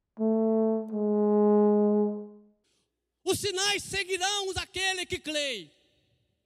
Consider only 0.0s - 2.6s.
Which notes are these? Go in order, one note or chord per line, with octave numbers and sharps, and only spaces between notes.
A3
G#3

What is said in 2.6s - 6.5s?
os sinais seguirão daquele que crê.